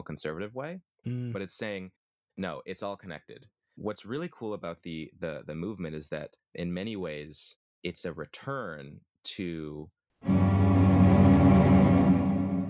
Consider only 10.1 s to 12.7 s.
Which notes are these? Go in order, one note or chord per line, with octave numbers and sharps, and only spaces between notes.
E2 G2 C#3 F#3 G3 C#4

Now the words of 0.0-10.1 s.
conservative way. Mm. But it's saying, no, it's all connected. What's really cool about the the the movement is that in many ways it's a return to